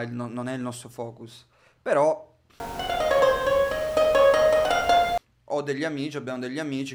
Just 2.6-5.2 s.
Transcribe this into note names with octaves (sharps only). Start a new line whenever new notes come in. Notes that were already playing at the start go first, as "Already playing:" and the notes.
Already playing: C#3 F#3 A#3
F#5
F5
D#5
C#5
C5
C#5
D#5
D#5
C#5
D#5
D#5
F#5
F5
F5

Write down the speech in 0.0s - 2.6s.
il no- non è il nostro focus, però